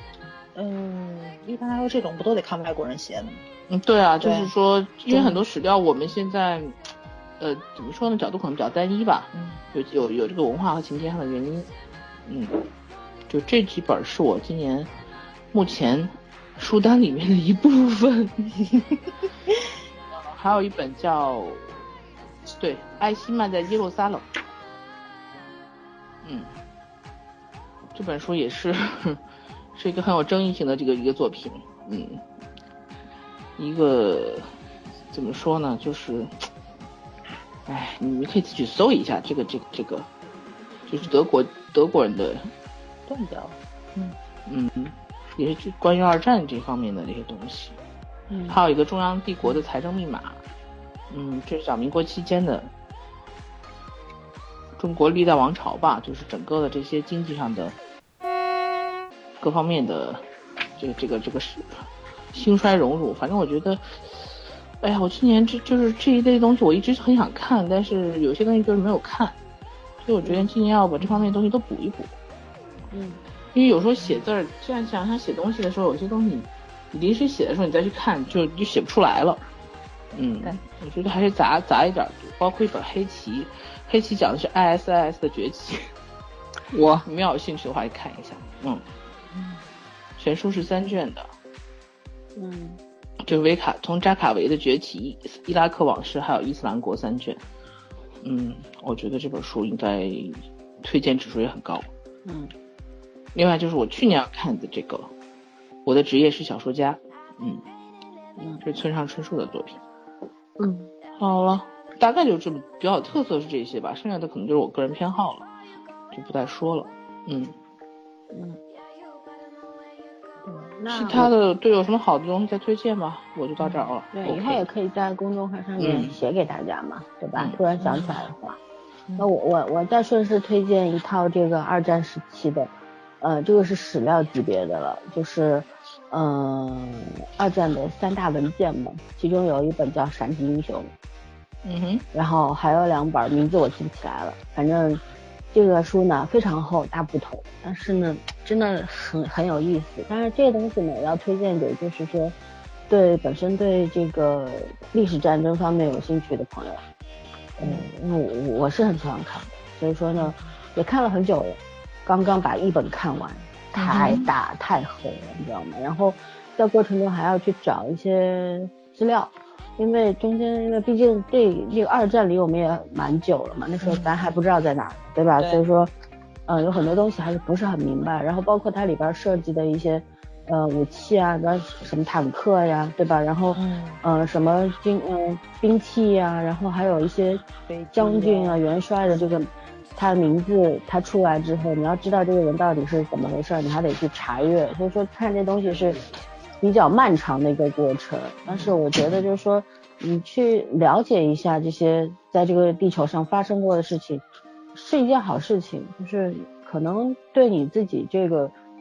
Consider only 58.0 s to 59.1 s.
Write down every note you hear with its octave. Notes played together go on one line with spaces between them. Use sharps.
F#4 F5